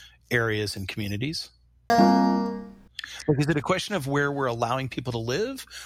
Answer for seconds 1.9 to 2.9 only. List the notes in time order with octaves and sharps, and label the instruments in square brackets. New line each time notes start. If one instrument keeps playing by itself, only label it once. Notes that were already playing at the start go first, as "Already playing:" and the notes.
Already playing: [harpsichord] A#3
[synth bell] G3 C4 F4 A#4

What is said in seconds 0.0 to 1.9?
areas and communities?